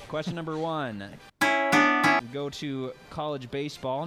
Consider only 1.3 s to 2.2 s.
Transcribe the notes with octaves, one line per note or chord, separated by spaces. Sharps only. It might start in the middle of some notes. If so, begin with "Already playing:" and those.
C#4 E4
B3 D4
C#4 E4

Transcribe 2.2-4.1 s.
Go to college baseball.